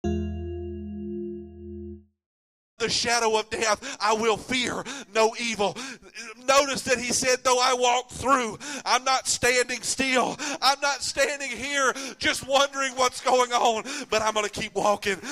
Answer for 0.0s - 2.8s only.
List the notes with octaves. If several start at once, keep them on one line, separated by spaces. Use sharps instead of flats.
E2 G#3 F4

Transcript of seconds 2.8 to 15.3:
the shadow of death, I will fear no evil. notice that he said, though I walk through, I'm not standing still. I'm not standing here just wondering what's going on, but I'm going to keep walking